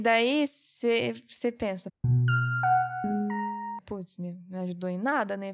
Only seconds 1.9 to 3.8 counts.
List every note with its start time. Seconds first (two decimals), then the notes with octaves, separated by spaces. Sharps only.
2.04 B2
2.28 F6
2.63 F#5
3.04 G#3
3.30 A#5